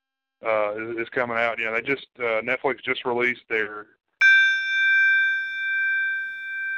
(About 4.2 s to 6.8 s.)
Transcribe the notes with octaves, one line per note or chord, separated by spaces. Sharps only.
G6 D7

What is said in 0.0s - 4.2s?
uh is, is coming out. Yeah they just uh netflix just released their